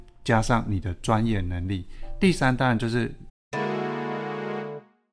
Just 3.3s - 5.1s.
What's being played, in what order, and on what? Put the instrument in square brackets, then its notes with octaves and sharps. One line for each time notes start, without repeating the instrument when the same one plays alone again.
[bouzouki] D3 E4 [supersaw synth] G#3 A#3 F#4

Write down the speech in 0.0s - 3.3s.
加上你的专业能力，第三当然就是